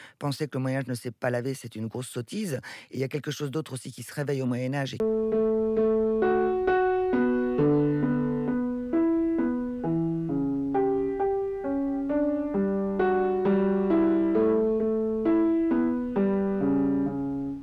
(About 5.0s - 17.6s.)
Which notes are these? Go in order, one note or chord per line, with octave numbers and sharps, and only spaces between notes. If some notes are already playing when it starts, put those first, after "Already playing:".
Already playing: A3
A3
A3
F#4
F#4
B3
D3
B3
B3
E4
B3
E3
C#3
G4
G4
C#4
D4
G3
F#4
G3
E4
A3
A3
E4
B3
G3
C#3
C#3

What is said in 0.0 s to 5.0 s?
penser que le Moyen Âge ne sait pas laver, c'est une grosse sottise. Et il y a quelque chose d'autre aussi qui se réveille au Moyen Âge et